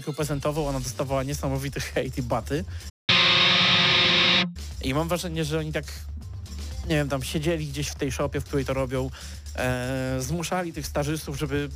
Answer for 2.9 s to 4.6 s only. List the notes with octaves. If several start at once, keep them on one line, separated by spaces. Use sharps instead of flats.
F3 F#3